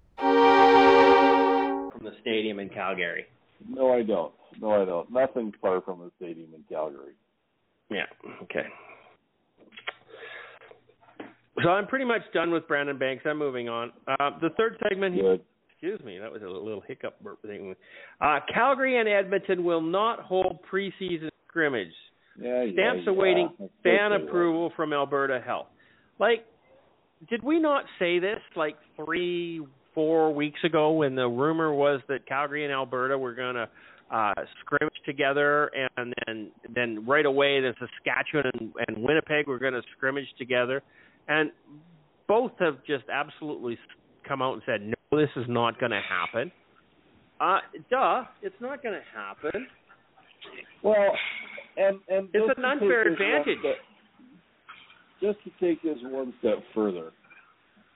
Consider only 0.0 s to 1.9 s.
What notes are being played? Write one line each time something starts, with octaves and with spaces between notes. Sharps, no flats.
C#4 G4 A#4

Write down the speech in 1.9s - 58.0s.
from the stadium in Calgary. No, I don't. No, I don't. Nothing far from the stadium in Calgary. Yeah. Okay. So I'm pretty much done with Brandon Banks. I'm moving on. Uh, the third segment. he-. Excuse me, that was a little hiccup burp thing. Uh, Calgary and Edmonton will not hold preseason scrimmage. Yeah, yeah, Stamps yeah. awaiting That's fan approval from Alberta Health. Like, did we not say this like three, four weeks ago when the rumor was that Calgary and Alberta were going to uh, scrimmage together, and then then right away the Saskatchewan and, and Winnipeg were going to scrimmage together, and both have just absolutely come out and said no, this is not going to happen. Uh, duh, it's not going to happen. Well, and and It's an unfair take this one advantage. step- just to take this one step further,